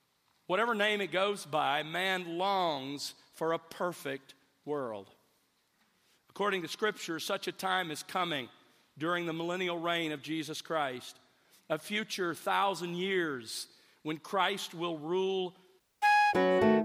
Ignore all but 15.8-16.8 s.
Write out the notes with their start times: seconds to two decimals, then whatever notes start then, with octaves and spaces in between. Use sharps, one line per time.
16.02 G#5
16.35 F#3 C#4 F#4 B4
16.61 D#3 A3